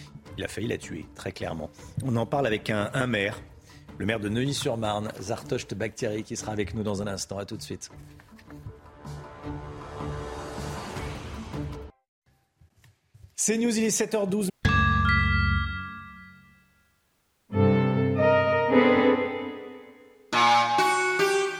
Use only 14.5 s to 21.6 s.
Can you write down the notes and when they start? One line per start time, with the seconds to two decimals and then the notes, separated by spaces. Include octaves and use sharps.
14.65 C#2 F#2 A3 D6 G#6
15.05 F6 B6
17.52 G2 C3 A4
18.17 A#4 D#5
18.69 B3 C4 D4 G#4 A4 B4
20.33 A#2
20.78 F#4
21.19 G4